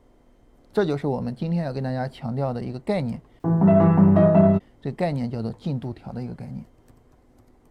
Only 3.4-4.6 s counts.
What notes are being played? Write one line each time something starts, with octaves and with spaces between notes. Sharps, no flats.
E3
G2
E5
E3
G2
E3 D#5
G2 E5